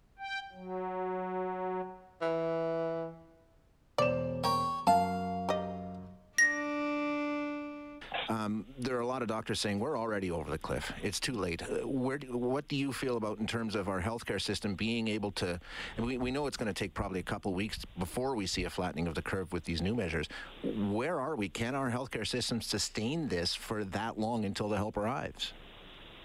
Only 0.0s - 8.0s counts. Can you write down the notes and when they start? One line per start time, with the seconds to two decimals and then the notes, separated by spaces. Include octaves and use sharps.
0.19 G5
0.52 F#3
2.22 E3
3.98 E1 C5 D5 E7
4.44 A#3 C#5 G5
4.87 F#2 F5 A5
5.49 G4 D#5
6.38 D4 A#6